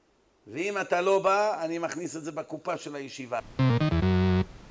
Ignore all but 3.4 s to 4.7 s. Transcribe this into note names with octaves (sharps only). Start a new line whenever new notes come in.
C3
A#2
D#3
E2
F#2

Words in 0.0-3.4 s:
ואם אתה לא בא, אני מכניס את זה בקופה של הישיבה.